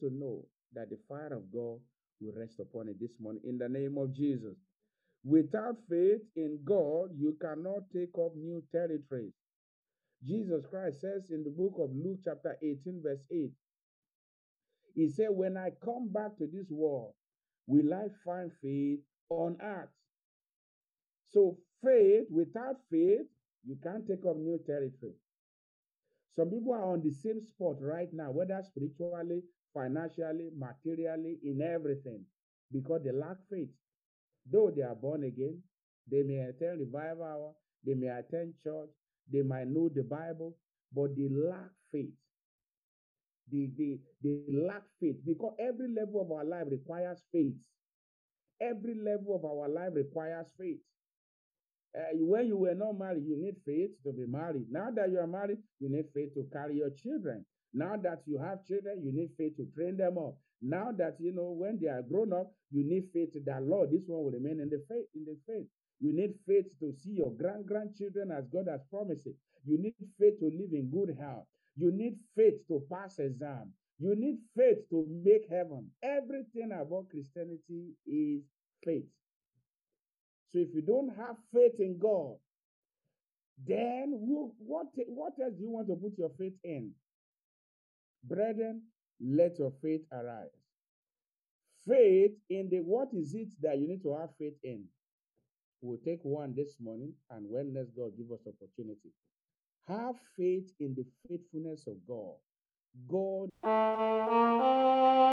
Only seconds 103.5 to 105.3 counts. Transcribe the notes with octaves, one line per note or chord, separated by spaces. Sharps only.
A3
A3
A#3
C4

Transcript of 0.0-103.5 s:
to know that the fire of God will rest upon it this morning in the name of Jesus. Without faith in God, you cannot take up new territories. Jesus Christ says in the book of Luke, chapter 18, verse 8, He said, When I come back to this world, will I find faith on earth? So, faith, without faith, you can't take up new territory. Some people are on the same spot right now, whether spiritually, financially, materially, in everything, because they lack faith. Though they are born again, they may attend revival hour, they may attend church, they might know the Bible, but they lack faith. They, they, they lack faith because every level of our life requires faith. Every level of our life requires faith. Uh, when you were not married, you need faith to be married. Now that you are married, you need faith to carry your children. Now that you have children, you need faith to train them up. Now that you know when they are grown up, you need faith that Lord, this one will remain in the faith, in the faith. You need faith to see your grand grandchildren as God has promised it. You need faith to live in good health. You need faith to pass exam. You need faith to make heaven. Everything about Christianity is faith. So if you don't have faith in God, then who, what, what else do you want to put your faith in? Brethren, let your faith arise. Faith in the what is it that you need to have faith in? We'll take one this morning, and when next God give us opportunity. Have faith in the faithfulness of God. God